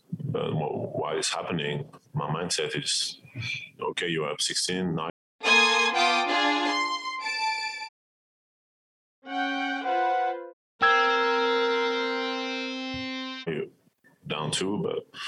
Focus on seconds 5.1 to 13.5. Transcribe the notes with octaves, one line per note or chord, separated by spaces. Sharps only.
A#3 A4 G#5 C6 D#6 G#6
B3 F4 G5 A5 D6 D#6
D4 F4 G#4
C6
A5 D7
C#4 F#5 G5
F4 B4 C5 F#5
C4 A#4 G5 E6 G#6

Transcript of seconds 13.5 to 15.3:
you're down two, but